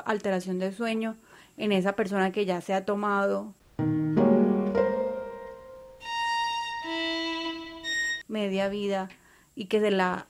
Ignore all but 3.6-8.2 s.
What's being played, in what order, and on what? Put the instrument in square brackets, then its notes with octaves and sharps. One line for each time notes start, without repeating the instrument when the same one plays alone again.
[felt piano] D#3
G3 G#3 A#3 F#4 C#5
A#4 C5
[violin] A#5
E4
A#6